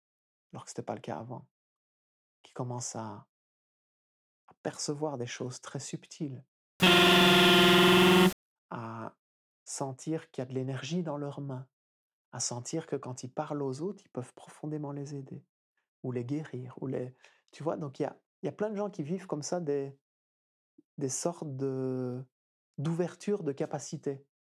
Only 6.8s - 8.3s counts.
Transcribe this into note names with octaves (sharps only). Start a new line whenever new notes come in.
F#3 F4